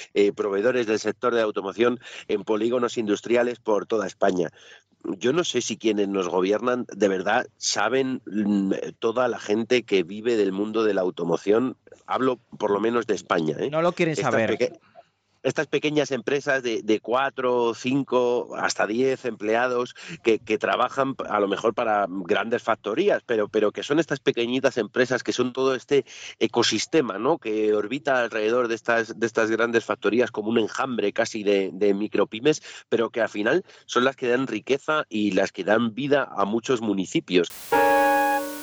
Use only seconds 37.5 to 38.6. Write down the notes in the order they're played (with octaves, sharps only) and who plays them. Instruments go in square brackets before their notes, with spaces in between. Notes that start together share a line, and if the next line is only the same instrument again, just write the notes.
[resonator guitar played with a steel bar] D4 A#4 [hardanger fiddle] C#5 [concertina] G#5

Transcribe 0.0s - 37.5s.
eh, proveedores del sector de automoción en polígonos industriales por toda España yo no sé si quienes nos gobiernan de verdad saben mm, toda la gente que vive del mundo de la automoción. Hablo por lo menos de España. ¿eh? No lo quieren Estas saber. Estas pequeñas empresas de, de cuatro, cinco, hasta diez empleados que, que trabajan a lo mejor para grandes factorías, pero, pero que son estas pequeñitas empresas que son todo este ecosistema ¿no? que orbita alrededor de estas, de estas grandes factorías como un enjambre casi de, de micropymes, pero que al final son las que dan riqueza y las que dan vida a muchos municipios